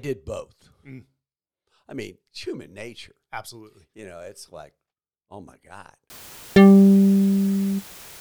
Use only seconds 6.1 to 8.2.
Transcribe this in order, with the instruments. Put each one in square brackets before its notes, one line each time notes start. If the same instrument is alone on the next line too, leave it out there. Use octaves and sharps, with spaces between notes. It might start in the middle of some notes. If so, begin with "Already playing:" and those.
[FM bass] G3